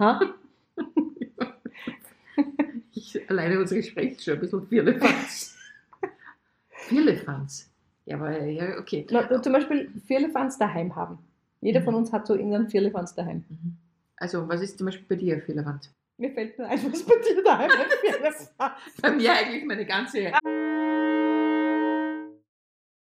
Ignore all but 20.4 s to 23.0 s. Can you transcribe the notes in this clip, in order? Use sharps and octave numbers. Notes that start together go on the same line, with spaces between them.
A2 D#4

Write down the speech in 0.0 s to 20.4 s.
Ha? Ich, alleine unser Gespräch ist schon ein bisschen Firlefanz. Firlefanz. Ja, aber ja, okay. Na, zum Beispiel Firlefanz daheim haben. Jeder von uns hat so irgendeinen Firlefanz daheim. Mhm. Also, was ist zum Beispiel bei dir Firlefanz? Mir fällt nur ein, was bei dir daheim ein. Bei mir eigentlich meine ganze